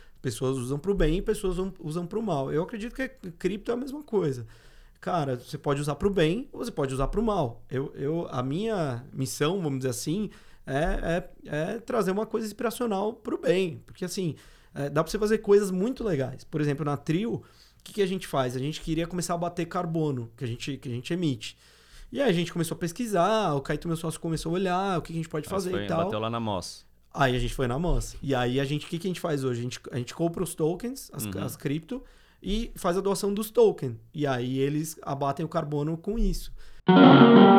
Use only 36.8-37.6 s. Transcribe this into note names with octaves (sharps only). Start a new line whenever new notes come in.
F#3
C#4
D#3 C4
C#3 C#4
A#3
G3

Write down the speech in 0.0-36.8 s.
Pessoas usam para o bem e pessoas usam para o mal. Eu acredito que cripto é a mesma coisa. Cara, você pode usar para o bem ou você pode usar para o mal. Eu, eu, a minha missão, vamos dizer assim, é, é, é trazer uma coisa inspiracional para o bem. Porque assim, é, dá para você fazer coisas muito legais. Por exemplo, na Trio, o que, que a gente faz? A gente queria começar a bater carbono que a gente, que a gente emite. E aí a gente começou a pesquisar, o Caíto, meu sócio, começou a olhar o que a gente pode fazer foi, e tal. Bateu lá na MOS. Aí a gente foi na MOS. E aí a gente, o que, que a gente faz hoje? A gente, a gente compra os tokens, as, Uhum. as cripto, e faz a doação dos tokens. E aí eles abatem o carbono com isso.